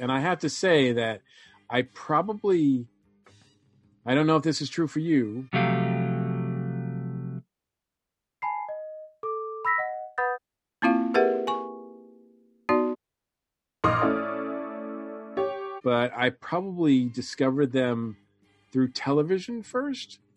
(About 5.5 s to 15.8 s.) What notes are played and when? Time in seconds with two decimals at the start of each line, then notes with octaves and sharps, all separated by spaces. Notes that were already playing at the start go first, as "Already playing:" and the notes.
5.53 C3 F3 F#3 A3 G4 F5
8.42 G#5 A5 B5 C7
8.69 D#5
9.23 A4 D6
9.65 B5 E6 A#6 B6
9.78 D#5 F#5
10.18 B4 F#5 B5 D#6 G6 A6
10.82 A#3 C4 E4 F4 F5
11.14 G4 G#4 A#4 B4 E5 F#5
11.47 G#5 C#6
12.69 B3 D#4 F#4 D5
13.84 A#1 D#5 C6 D6 D#6 F6
14.02 A3 C#4 E4 A4 D5
15.37 G4 C#5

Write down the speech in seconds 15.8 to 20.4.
but I probably discovered them through television first